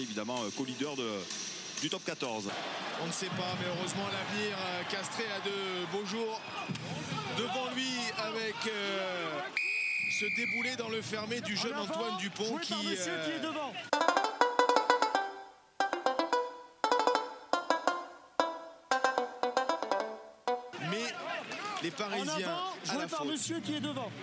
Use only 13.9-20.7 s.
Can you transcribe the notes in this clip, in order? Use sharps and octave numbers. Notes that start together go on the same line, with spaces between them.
D4
E4
F4
G4
A4
B4
B4
B4
A4
B4
A4
G4
G4
F4
C4
E4
B4
A4
B4
A4
B4
A4
F4
E4
F4
E4
C4
C4
B3
B3
C4
E4
A3
G3
A3
B3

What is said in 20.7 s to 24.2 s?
met les Parisiens à la par monsieur qui est devant.